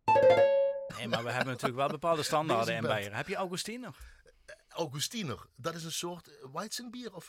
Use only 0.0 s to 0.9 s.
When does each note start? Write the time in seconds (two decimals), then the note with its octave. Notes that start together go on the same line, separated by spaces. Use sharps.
0.08 A5
0.15 C#5
0.22 C5
0.30 F5
0.37 C#5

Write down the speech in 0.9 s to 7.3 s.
Nee, maar we hebben natuurlijk wel bepaalde standaarden in. Beieren. Heb je Augustiner? Augustiner, dat is een soort eh, Weizenbier of...